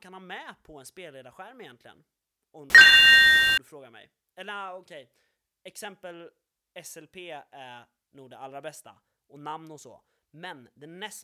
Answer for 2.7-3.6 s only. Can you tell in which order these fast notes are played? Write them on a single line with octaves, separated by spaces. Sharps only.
A#6 G6 F7